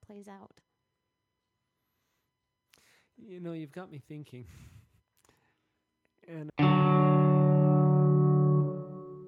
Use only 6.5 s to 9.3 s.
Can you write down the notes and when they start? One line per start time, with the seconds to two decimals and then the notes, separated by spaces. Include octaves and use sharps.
6.59 D3 F#3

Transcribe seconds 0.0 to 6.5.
plays out. You know, you've got me thinking. And